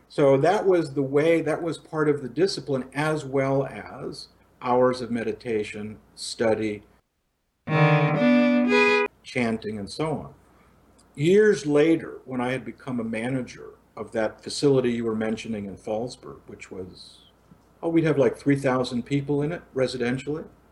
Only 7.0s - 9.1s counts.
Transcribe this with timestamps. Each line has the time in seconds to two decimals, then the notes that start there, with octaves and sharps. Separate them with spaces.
7.69 D3 D#3
8.17 B3 D4
8.67 G#4 B4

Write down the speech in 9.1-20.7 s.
chanting, and so on. Years later, when I had become a manager of that facility you were mentioning in Fallsburg, which was, oh, we'd have like 3,000 people in it residentially,